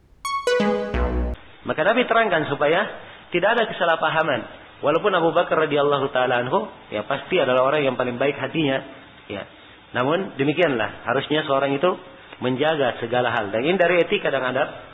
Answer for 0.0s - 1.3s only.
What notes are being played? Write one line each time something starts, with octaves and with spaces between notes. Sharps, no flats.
C#6
B4
G#3
B1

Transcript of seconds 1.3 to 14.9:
Maka Nabi terangkan supaya tidak ada kesalahpahaman. Walaupun Abu Bakar radhiyallahu taala anhu ya pasti adalah orang yang paling baik hatinya. Ya. Namun demikianlah harusnya seorang itu menjaga segala hal. Dan ini dari etika dan adab.